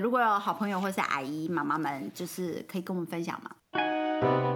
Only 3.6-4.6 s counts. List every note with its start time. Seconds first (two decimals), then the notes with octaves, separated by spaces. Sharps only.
3.75 D#4 F#4 F#5 G#5
4.22 C3 B3 C4 D5